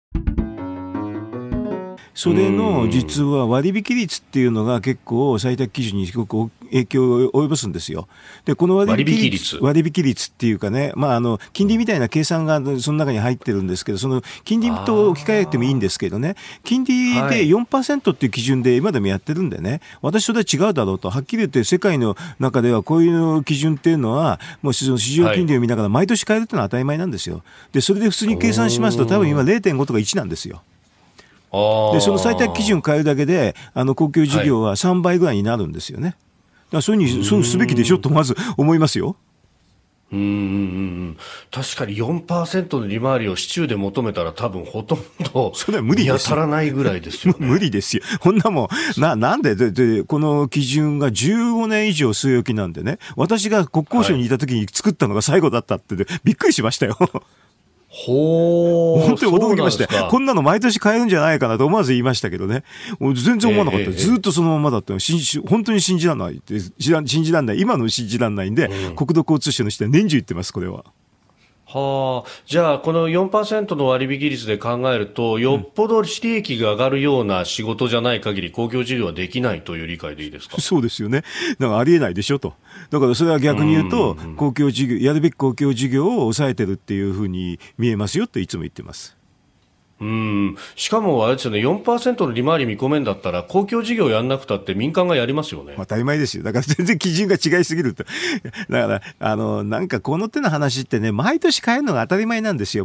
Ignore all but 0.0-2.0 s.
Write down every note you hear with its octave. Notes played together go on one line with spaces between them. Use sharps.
E4
D4
A2 C#4
F#2
F#2
G#2
A2
B2
G#3 B3
G#3
F#3